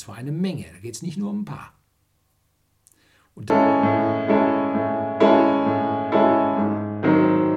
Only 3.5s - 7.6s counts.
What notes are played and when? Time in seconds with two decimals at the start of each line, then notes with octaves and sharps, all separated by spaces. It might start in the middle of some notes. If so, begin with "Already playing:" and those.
Already playing: A2 G#3 C#4 E4 A4
3.83 A2
4.28 G#3 C#4 E4 A4
4.75 A2
5.20 G#3 C#4 E4 A4
5.66 A2
6.12 G#3 C#4 E4 A4
6.57 G#2
7.03 D#3 F#3 C4